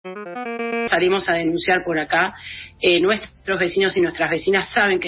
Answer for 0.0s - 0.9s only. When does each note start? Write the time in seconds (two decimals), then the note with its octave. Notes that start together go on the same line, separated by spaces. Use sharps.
0.05 F#3
0.16 G#3
0.25 F3
0.35 B3
0.45 A#3
0.59 A#3
0.72 A#3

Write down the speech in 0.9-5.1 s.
salimos a denunciar por acá, eh, nuestros vecinos y nuestras vecinas saben que